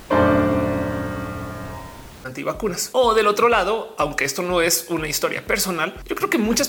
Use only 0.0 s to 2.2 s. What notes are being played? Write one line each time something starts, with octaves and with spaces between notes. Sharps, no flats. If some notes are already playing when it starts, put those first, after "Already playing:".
D#1 F#2 A3 D4 C5 D5